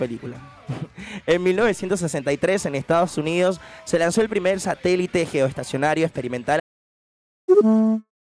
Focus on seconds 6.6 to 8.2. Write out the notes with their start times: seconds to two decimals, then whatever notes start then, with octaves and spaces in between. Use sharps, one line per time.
7.49 F#4
7.55 G#4
7.62 A3